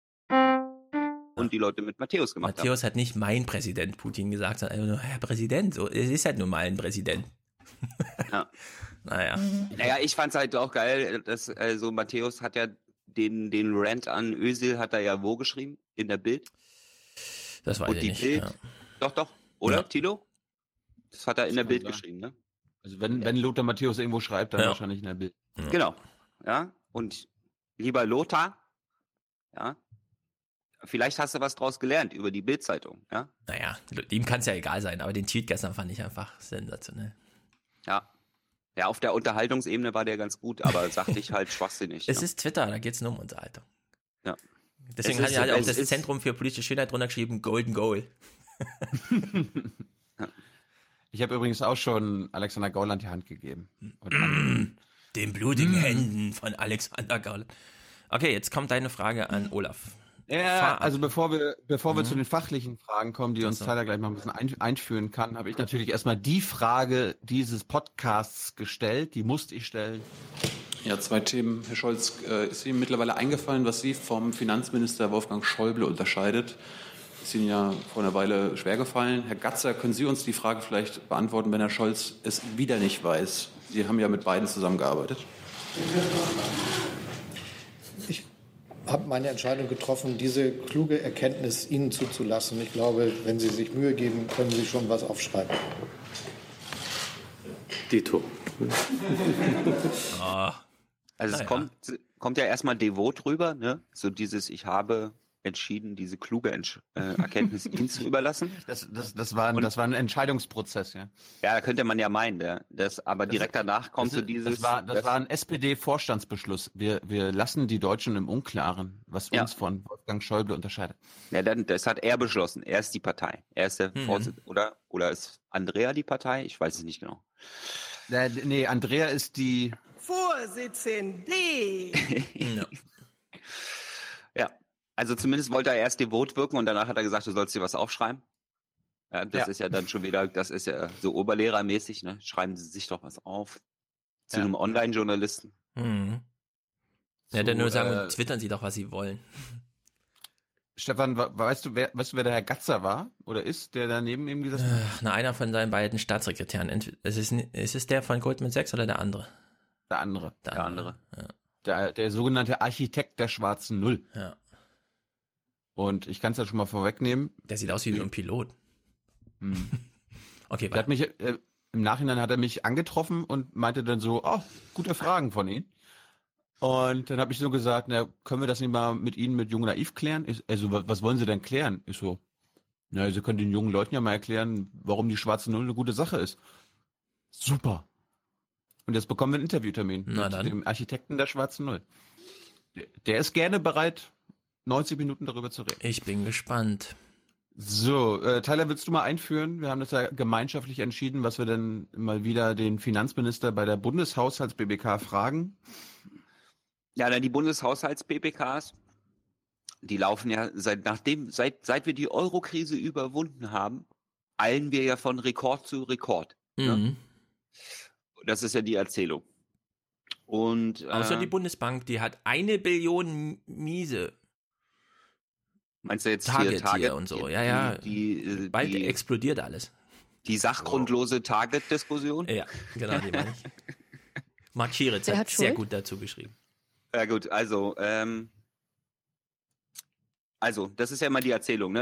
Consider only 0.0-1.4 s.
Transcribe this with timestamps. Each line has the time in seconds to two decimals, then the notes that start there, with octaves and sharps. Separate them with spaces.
0.31 C4
0.93 D4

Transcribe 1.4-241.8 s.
und die Leute mit Matthäus gemacht Matthäus hat nicht mein Präsident Putin gesagt, sondern nur Herr Präsident. So, es ist halt nur mal ein Präsident. haben. Ja. Naja. Naja, ich fand's halt auch geil, dass also Matthäus hat ja den den Rant an Özil hat er ja wo geschrieben in der Bild Das ich die nicht. Bild. Ja. Doch, doch, oder Ja. Tilo? Das hat er in der Bild sein. geschrieben, ne? Also wenn, wenn Lothar Matthäus irgendwo schreibt, dann Ja. wahrscheinlich in der Bild. Genau. Ja, und lieber Lothar, ja, vielleicht hast du was draus gelernt über die Bildzeitung, ja? Naja, ihm kann es ja egal sein, aber den Tweet gestern fand ich einfach sensationell. Ja. Ja, auf der Unterhaltungsebene war der ganz gut, aber sagte ich halt schwachsinnig. Es ja. ist Twitter, da geht's nur um Unterhaltung. Ja. Deswegen Es hat ja halt auch es das Zentrum für politische Schönheit drunter geschrieben, Golden Goal. Ich habe übrigens auch schon Alexander Gauland die Hand gegeben. Den blutigen Händen von Alexander Gauland. Okay, jetzt kommt deine Frage an Olaf. Ja, also bevor wir, bevor wir Mhm. zu den fachlichen Fragen kommen, die uns so. Tyler gleich mal ein bisschen ein, einführen kann, habe ich natürlich erstmal die Frage dieses Podcasts gestellt, die musste ich stellen. Ja, zwei Themen. Herr Scholz, äh, ist Ihnen mittlerweile eingefallen, was Sie vom Finanzminister Wolfgang Schäuble unterscheidet? Ihnen ja vor einer Weile schwer gefallen. Herr Gatzer, können Sie uns die Frage vielleicht beantworten, wenn Herr Scholz es wieder nicht weiß? Sie haben ja mit beiden zusammengearbeitet. Ich habe meine Entscheidung getroffen, diese kluge Erkenntnis Ihnen zuzulassen. Ich glaube, wenn Sie sich Mühe geben, können Sie schon was aufschreiben. Dito. Ah. Also es kommt, kommt ja erstmal devot rüber, ne? So dieses, ich habe entschieden, diese kluge Entsch äh, Erkenntnis Ihnen zu überlassen. Das, das, das, war, ein- das war ein Entscheidungsprozess, ja. Ja, da könnte man ja meinen, ja. das, aber direkt danach kommt das, so dieses. Das war, das war ein SPD-Vorstandsbeschluss. Wir, wir lassen die Deutschen im Unklaren, was Ja. uns von Wolfgang Schäuble unterscheidet. Ja, dann, das hat er beschlossen. Er ist die Partei. Er ist der Mhm. Vorsitzende, oder? Oder ist Andrea die Partei? Ich weiß es nicht genau. Äh, nee, Andrea ist die. Vorsitzende. ja. Also zumindest wollte er erst devot wirken und danach hat er gesagt, du sollst dir was aufschreiben. Ja, das Ja. ist ja dann schon wieder, das ist ja so Oberlehrermäßig, ne? Schreiben Sie sich doch was auf. Zu Ja. einem Online-Journalisten. Mhm. Ja, dann nur sagen, äh, twittern Sie doch, was Sie wollen. Stefan, we- weißt du, wer, weißt du, wer der Herr Gatzer war oder ist, der da neben ihm gesessen hat? Ach, na, einer von seinen beiden Staatssekretären. Ent- Es ist, es der von Goldman Sachs oder der andere? Der andere. Der, andere. Der, der sogenannte Architekt der schwarzen Null. ja. Und ich kann es ja schon mal vorwegnehmen. Der sieht aus wie so ein Pilot. Hm. Okay, Der hat mich, äh, im Nachhinein hat er mich angetroffen und meinte dann so, oh, gute Fragen von Ihnen. Und dann habe ich so gesagt, na, können wir das nicht mal mit Ihnen mit Jung Naiv klären? Ich, also, wa- was wollen Sie denn klären? Ich so, na, Sie können den jungen Leuten ja mal erklären, warum die schwarze Null eine gute Sache ist. Super. Und jetzt bekommen wir einen Interviewtermin Na mit dann. dem Architekten der schwarzen Null. Der, der ist gerne bereit, 90 Minuten darüber zu reden. Ich bin gespannt. So, äh, Tyler, willst du mal einführen? Wir haben das ja gemeinschaftlich entschieden, was wir denn mal wieder den Finanzminister bei der Bundeshaushalts-BBK fragen. Ja, dann die Bundeshaushalts-BPKs, die laufen ja seit nachdem, seit, seit wir die Euro-Krise überwunden haben, eilen wir ja von Rekord zu Rekord. Mhm. Das ist ja die Erzählung. Und Außer äh, die Bundesbank, die hat eine Billion Miese. Meinst du jetzt Target, hier Target hier und so. Ja, ja. Die, die, äh, Bald die, explodiert alles. die sachgrundlose Target-Diskussion? Ja, genau, die meine ich. Mark Schieritz Wer hat, hat sehr gut dazu geschrieben. Ja gut, also ähm, also das ist ja immer die Erzählung, ne?